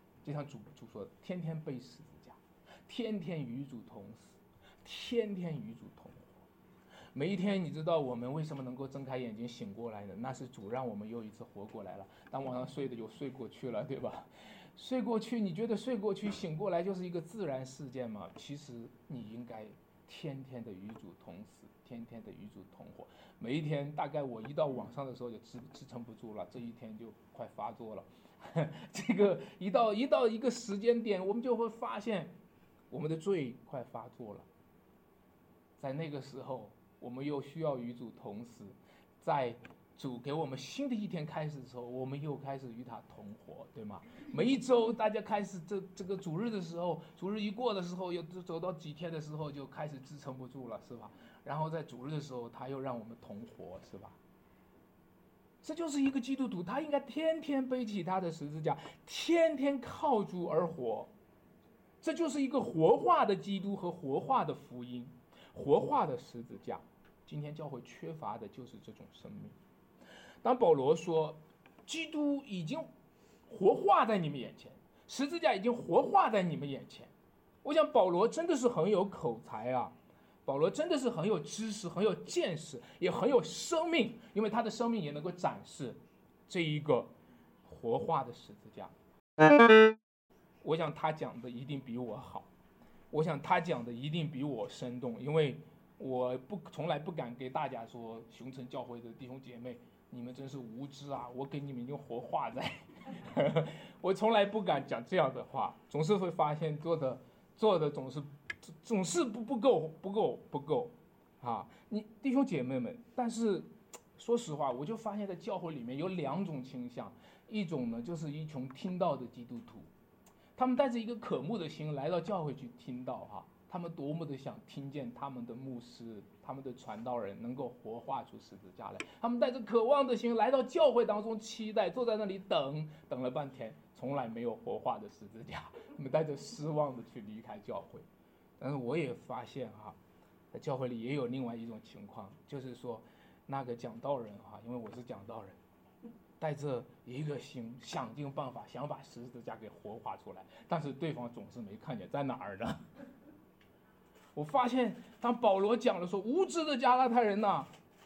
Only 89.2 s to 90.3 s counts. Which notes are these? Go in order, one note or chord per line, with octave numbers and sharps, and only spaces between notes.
D#3
D4
A#3
A3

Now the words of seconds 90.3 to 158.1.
我想他讲的一定比我好，我想他讲的一定比我生动，因为我不从来不敢给大家说熊城教会的弟兄姐妹。你们真是无知啊！我给你们已经活化在，我从来不敢讲这样的话，总是会发现做的做的总是总是不不够不够不够，啊！你弟兄姐妹们，但是说实话，我就发现在教会里面有两种倾向，一种呢就是一群听到的基督徒，他们带着一个渴慕的心来到教会去听到哈。他们多么的想听见他们的牧师、他们的传道人能够活化出十字架来。他们带着渴望的心来到教会当中，期待坐在那里等，等了半天，从来没有活化的十字架。他们带着失望的去离开教会。但是我也发现哈，在教会里也有另外一种情况，就是说，那个讲道人哈，因为我是讲道人，带着一个心，想尽办法想把十字架给活化出来，但是对方总是没看见在哪儿呢？我发现，当保罗讲了说：“无知的加拉太人呐，